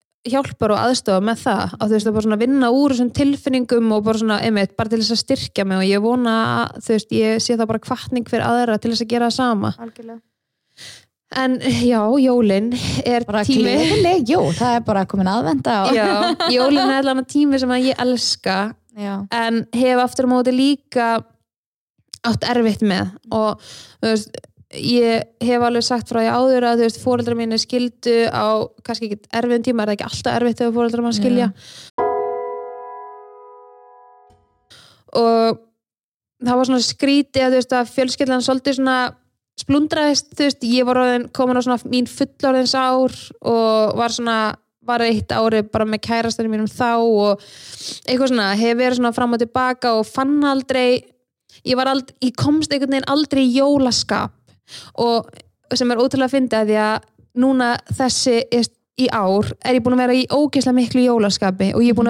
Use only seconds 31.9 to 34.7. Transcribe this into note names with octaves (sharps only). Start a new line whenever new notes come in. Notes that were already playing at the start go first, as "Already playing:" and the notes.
G#4 B4 F5 F#5 B5